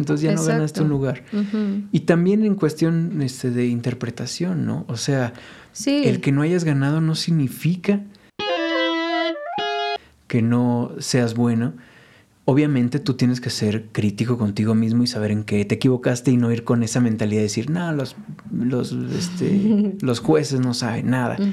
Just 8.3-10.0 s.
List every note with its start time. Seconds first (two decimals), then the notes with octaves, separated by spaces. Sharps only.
8.40 G#4
8.46 F4 C5
8.57 E4 D5
8.69 D5
8.74 C5
9.08 F5
9.20 E5
9.33 D5
9.45 F5
9.52 G#5
9.58 G#4 F5